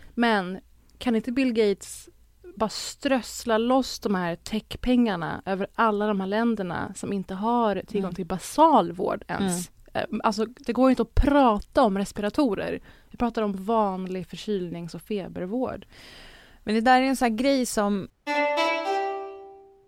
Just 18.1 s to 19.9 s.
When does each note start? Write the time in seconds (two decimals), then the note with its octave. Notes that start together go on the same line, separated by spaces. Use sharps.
18.27 D4
18.57 E4
18.85 G4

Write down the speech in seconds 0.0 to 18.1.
Men kan inte Bill Gates bara strössla loss de här techpengarna över alla de här länderna som inte har tillgång Mm. till basal vård ens. Eh, Alltså det går inte att prata om respiratorer. Vi pratar om vanlig förkylnings och febervård. Men det där är en sån här grej som